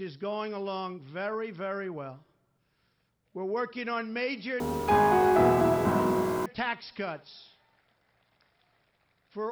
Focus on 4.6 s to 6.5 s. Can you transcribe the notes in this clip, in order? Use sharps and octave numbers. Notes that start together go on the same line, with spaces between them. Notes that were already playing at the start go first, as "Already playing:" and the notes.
Already playing: E1 D#2 D#3
G#1 G#2 D#3 G#4 G#5
F#4 F#5
F#1 E2 B2 F#3 E4 E5
E4 E5
G#1 G#2 F#3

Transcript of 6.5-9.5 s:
tax cuts for